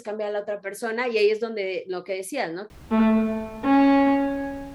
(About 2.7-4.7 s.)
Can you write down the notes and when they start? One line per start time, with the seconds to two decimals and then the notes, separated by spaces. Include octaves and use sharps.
2.91 A3
3.65 C#4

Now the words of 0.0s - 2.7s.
cambiar a la otra persona y ahí es donde lo que decías, ¿no?